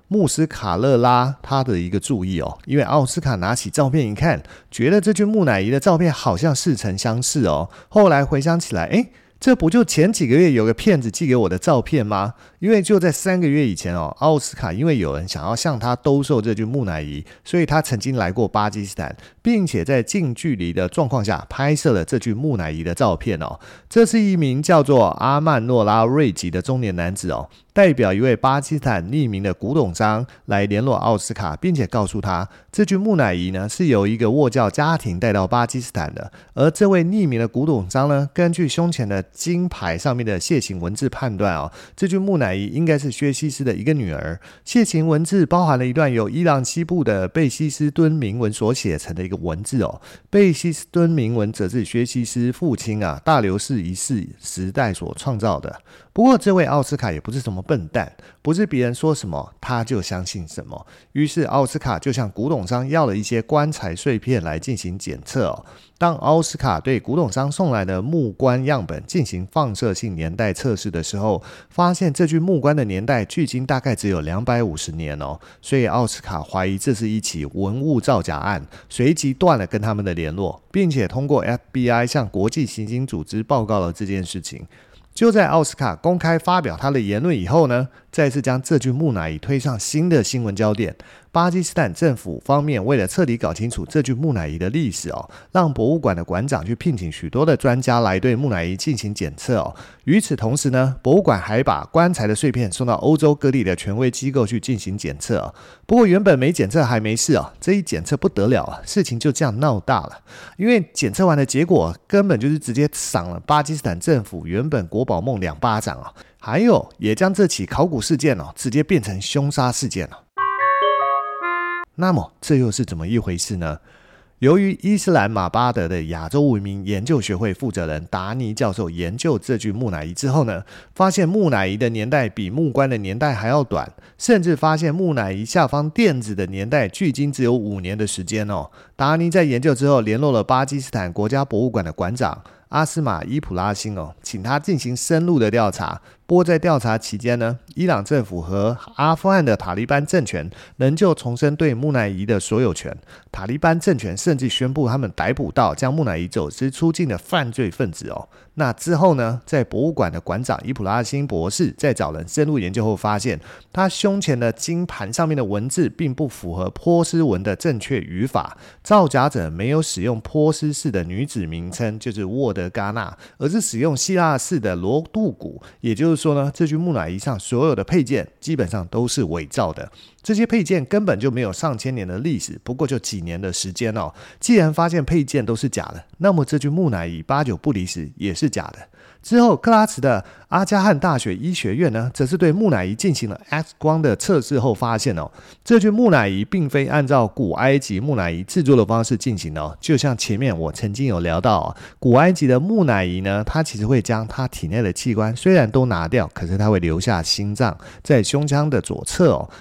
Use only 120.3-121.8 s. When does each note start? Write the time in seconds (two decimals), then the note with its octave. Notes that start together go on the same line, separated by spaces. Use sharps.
120.38 G4 C6 C#6
120.59 C#5 C#6 A6 B6
120.82 G#4 D5 G7
120.99 F5 D#6
121.43 F4